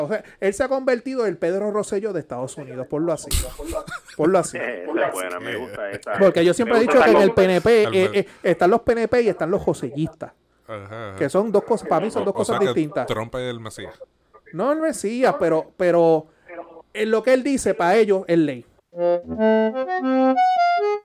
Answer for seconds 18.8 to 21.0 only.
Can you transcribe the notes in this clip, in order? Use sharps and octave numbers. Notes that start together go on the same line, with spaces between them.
F3
E2
A3
C4
F#4
C4
F#5
F5
G#4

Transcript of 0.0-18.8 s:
O sea, él se ha convertido en el Pedro Rosselló de Estados Unidos, por lo así. Por así. Me gusta esa. Porque yo siempre Me he dicho que en el PNP eh, eh, están los PNP y están los josellistas, Ajá, ajá. que son dos cosas, para mí son dos o cosas sea que distintas. Trump es el Mesías. No el Mesías, pero, pero en lo que él dice, para ellos es ley.